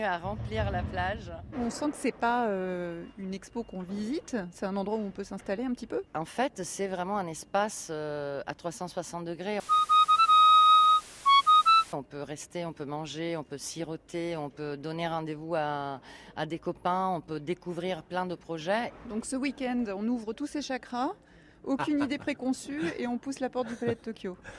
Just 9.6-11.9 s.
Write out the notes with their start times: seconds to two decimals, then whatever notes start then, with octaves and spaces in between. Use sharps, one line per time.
9.69 D#6
9.89 D#6
10.08 D#6
10.18 E6
10.28 D#6
11.26 C#6
11.47 D#6
11.66 E6